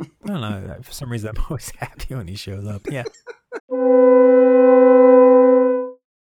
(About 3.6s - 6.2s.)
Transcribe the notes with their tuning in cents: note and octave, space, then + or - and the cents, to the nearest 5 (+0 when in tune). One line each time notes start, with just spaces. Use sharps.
C4 +0 B4 +25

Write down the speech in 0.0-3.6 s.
don't know. For some reason, I'm always happy when he shows up. Yeah.